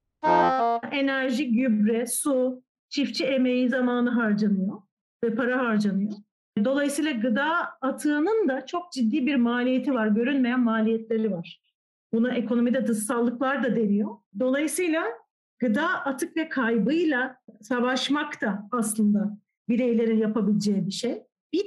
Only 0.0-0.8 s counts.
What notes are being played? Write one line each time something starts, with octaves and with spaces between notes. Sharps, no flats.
F2 F3 D#4
C4
A#3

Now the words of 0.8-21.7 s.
enerji, gübre, su, çiftçi emeği zamanı harcanıyor ve para harcanıyor. Dolayısıyla gıda atığının da çok ciddi bir maliyeti var, görünmeyen maliyetleri var. Buna ekonomide dışsallıklar da deniyor. Dolayısıyla gıda atık ve kaybıyla savaşmak da aslında bireylerin yapabileceği bir şey. Bir